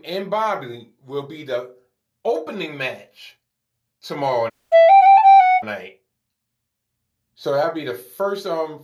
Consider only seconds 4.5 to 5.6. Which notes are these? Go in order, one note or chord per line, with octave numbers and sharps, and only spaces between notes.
E5
G5
F#5
G5
A5
G5
F#5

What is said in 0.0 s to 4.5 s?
and Bobby will be the opening match tomorrow